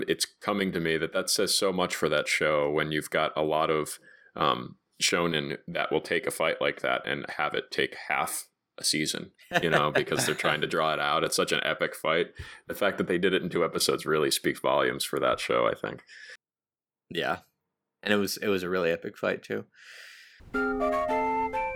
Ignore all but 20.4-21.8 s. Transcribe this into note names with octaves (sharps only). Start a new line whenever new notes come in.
C4 G#4 F6
D#5 F5 D6
C#6
C4 A4 A5 C7
C5 A5 D7